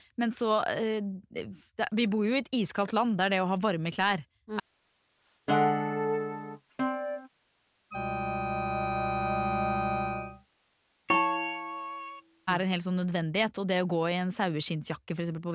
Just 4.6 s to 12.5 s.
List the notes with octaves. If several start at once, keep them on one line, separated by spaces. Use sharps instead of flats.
D3 G#3 A4 F#5
C4 D5
C#2 B2 G3 G#3 G5 D#6
E4 C#5 F5 A5 C#6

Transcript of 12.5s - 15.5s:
er en helt sånn nødvendighet, og det å gå i en saueskinnsjakke for eksempel på